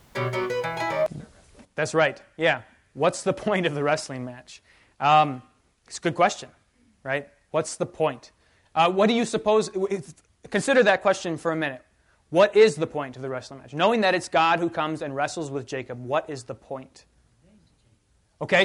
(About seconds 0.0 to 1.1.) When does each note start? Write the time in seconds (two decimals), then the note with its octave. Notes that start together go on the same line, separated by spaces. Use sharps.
0.15 B2 D3 G3 C#4
0.33 F#3 G3 B3
0.50 B4
0.64 E3
0.77 E4 G#5
0.90 D#3 G#3 C#4 D5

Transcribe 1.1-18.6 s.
start wrestling? That's right. Yeah. What's the point of the wrestling match? Um, it's a good question, right? What's the point? Uh, what do you suppose? Consider that question for a minute. What is the point of the wrestling match? Knowing that it's God who comes and wrestles with Jacob, what is the point? Okay,